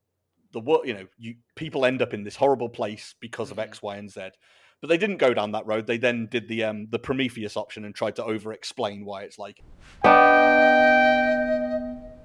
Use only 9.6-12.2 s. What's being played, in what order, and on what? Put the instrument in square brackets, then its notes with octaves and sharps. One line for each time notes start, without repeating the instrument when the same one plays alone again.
[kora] B3 D4 [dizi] D#5 [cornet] G5